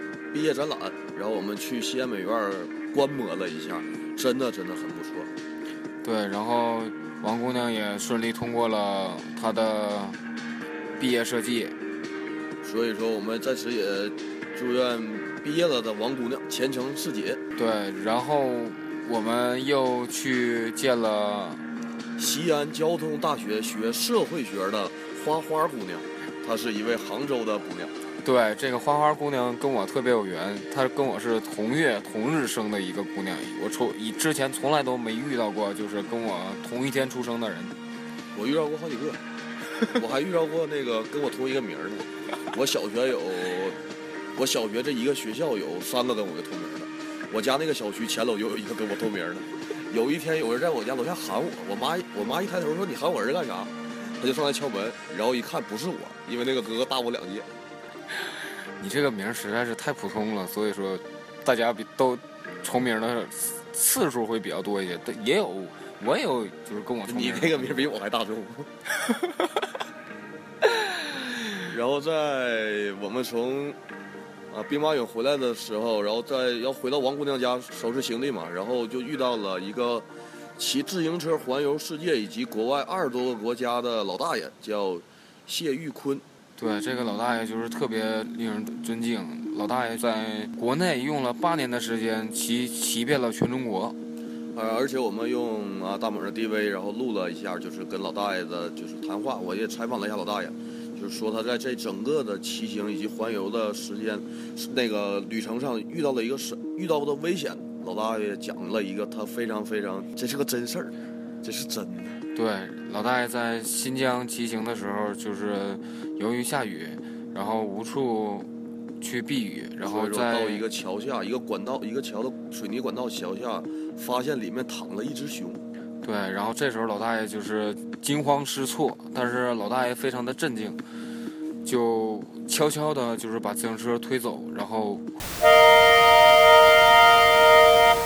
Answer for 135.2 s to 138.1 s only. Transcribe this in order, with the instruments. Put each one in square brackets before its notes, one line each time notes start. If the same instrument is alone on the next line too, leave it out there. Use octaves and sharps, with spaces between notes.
[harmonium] A#4 D#5 F5